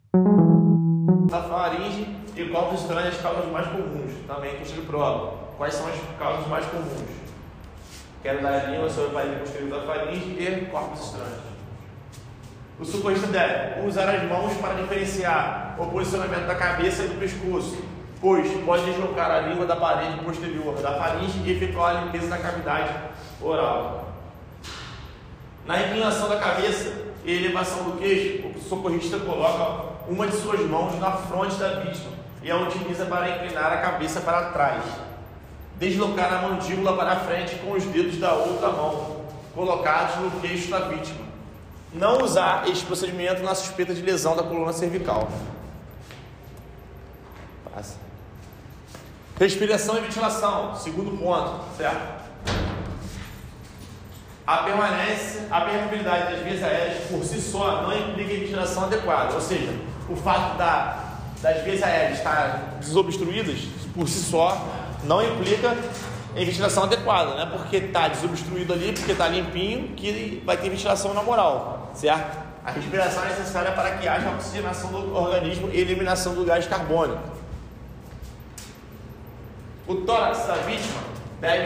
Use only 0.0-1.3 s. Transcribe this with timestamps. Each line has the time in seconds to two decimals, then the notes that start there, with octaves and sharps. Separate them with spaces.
0.14 F#3
0.26 G#3
0.38 E3
1.08 F#3